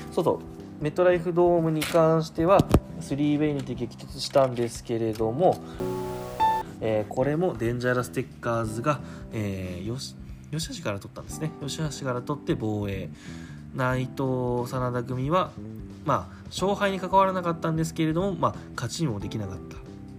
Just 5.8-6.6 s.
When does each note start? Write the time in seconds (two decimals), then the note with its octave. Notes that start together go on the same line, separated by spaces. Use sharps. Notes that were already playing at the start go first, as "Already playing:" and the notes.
Already playing: B2 F#3 C#4
6.40 A5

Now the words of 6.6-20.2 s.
えー、これもデンジャラステッカーズが、えー、よし吉橋から取ったんですね。吉橋から取って防衛。内藤真田組はまあ勝敗に関わらなかったんですけれども、まあ、勝ちにもできなかった。